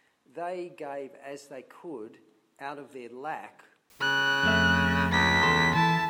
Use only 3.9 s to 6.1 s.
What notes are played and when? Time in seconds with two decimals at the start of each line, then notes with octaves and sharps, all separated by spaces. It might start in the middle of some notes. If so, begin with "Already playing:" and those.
4.01 C#3 F#6
4.43 F2 A3 E5
5.12 C#2 B6
5.43 E2 A4 C6
5.75 E3 E4 A5